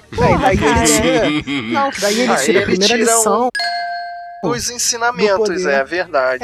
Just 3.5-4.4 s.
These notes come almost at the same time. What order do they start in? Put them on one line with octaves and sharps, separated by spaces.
G#6 F5 G6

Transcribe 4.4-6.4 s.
um dos ensinamentos, do poder. é verdade.